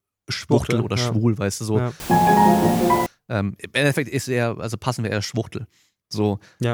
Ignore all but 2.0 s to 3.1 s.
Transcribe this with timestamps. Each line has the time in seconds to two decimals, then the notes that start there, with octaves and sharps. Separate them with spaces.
2.10 F2 G#5
2.27 G#3 G#5
2.37 A#5
2.46 F3
2.62 A#1
2.81 F3
2.90 B5